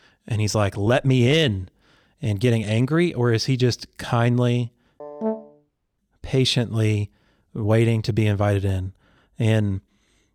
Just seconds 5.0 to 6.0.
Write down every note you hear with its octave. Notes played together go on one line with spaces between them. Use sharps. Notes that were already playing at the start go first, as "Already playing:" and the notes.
Already playing: D3
A3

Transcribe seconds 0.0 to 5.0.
And he's like let me in and getting angry? Or is he just kindly